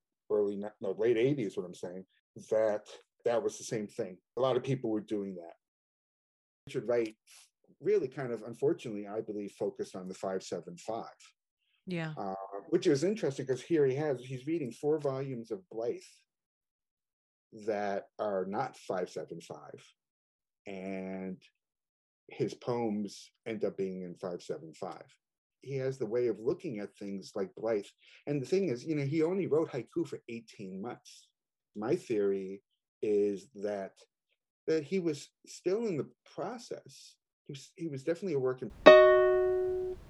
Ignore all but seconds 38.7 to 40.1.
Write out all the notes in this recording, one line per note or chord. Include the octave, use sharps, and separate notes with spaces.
F#4 D#5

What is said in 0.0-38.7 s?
early, no, late 80s, what I'm saying, that that was the same thing. A lot of people were doing that. Richard Wright really kind of, unfortunately, I believe, focused on the 575. Yeah. Uh, which is interesting because here he has, he's reading four volumes of Blythe that are not 575 and his poems end up being in 575 he has the way of looking at things like blythe and the thing is you know he only wrote haiku for 18 months my theory is that that he was still in the process he was, he was definitely a work in